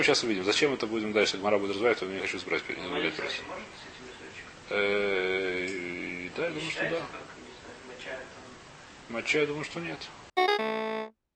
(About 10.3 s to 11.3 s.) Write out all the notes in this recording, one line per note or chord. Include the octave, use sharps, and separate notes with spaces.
F#4
G#4
A3